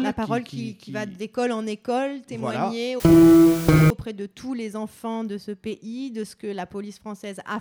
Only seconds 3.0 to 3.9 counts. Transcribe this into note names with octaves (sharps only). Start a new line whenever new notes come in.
E3
D#3